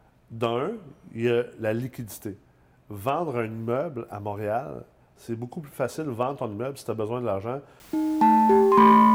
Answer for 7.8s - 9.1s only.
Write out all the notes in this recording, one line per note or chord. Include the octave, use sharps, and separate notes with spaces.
D#4
A3 A5
G4
C6
A3 B5